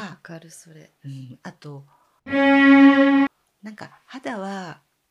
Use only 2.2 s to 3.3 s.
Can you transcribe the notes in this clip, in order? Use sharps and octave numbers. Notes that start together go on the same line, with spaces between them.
C#4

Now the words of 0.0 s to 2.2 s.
わかるそれ。うん、あと